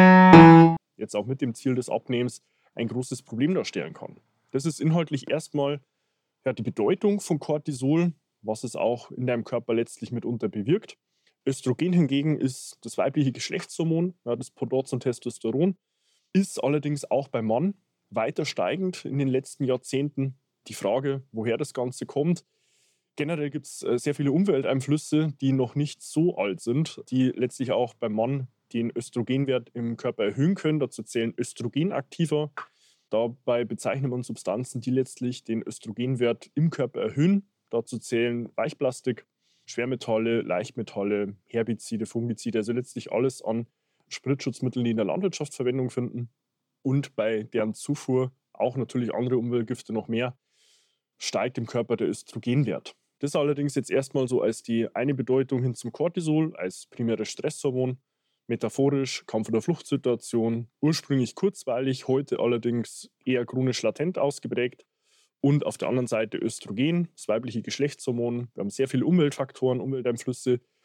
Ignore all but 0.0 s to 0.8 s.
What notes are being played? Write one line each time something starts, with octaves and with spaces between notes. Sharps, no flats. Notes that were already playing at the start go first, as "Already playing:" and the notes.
Already playing: F#3
E3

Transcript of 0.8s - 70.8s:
jetzt auch mit dem Ziel des Abnehmens, ein großes Problem darstellen kann. Das ist inhaltlich erstmal ja, die Bedeutung von Cortisol was es auch in deinem Körper letztlich mitunter bewirkt. Östrogen hingegen ist das weibliche Geschlechtshormon, ja, das Pendant zum Testosteron, ist allerdings auch beim Mann weiter steigend in den letzten Jahrzehnten. Die Frage, woher das Ganze kommt. Generell gibt es äh, sehr viele Umwelteinflüsse, die noch nicht so alt sind, die letztlich auch beim Mann den Östrogenwert im Körper erhöhen können. Dazu zählen Östrogenaktiver. Dabei bezeichnet man Substanzen, die letztlich den Östrogenwert im Körper erhöhen. Dazu zählen Weichplastik, Schwermetalle, Leichtmetalle, Herbizide, Fungizide, also letztlich alles an Spritzschutzmitteln, die in der Landwirtschaft Verwendung finden. Und bei deren Zufuhr auch natürlich andere Umweltgifte noch mehr, steigt im Körper der Östrogenwert. Das allerdings jetzt erstmal so als die eine Bedeutung hin zum Cortisol, als primäres Stresshormon, metaphorisch Kampf- oder Fluchtsituation, ursprünglich kurzweilig, heute allerdings eher chronisch latent ausgeprägt und auf der anderen Seite Östrogen, das weibliche Geschlechtshormon. Wir haben sehr viele Umweltfaktoren, Umwelteinflüsse,